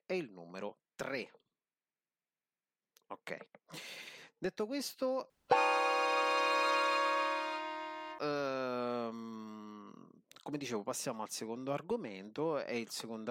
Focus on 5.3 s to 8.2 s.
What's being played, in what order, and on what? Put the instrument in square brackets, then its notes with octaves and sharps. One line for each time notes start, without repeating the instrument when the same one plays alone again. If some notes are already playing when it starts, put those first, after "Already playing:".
[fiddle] D#4 F4 [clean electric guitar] B4 G5 A5 [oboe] C#5 [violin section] D#6 F6